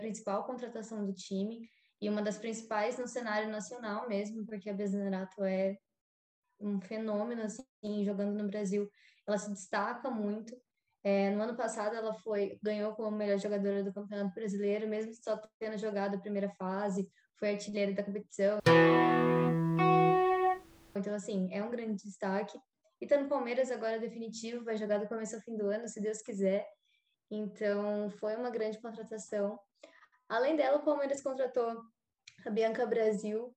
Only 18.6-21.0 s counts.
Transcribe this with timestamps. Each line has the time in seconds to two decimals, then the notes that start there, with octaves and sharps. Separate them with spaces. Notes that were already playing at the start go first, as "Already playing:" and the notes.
18.66 E3 B3 F#4
19.79 F#4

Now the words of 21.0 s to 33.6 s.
Então, assim, é um grande destaque. E tá no Palmeiras agora definitivo, vai jogar do começo ao fim do ano, se Deus quiser. Então, foi uma grande contratação. Além dela, o Palmeiras contratou a Bianca Brasil,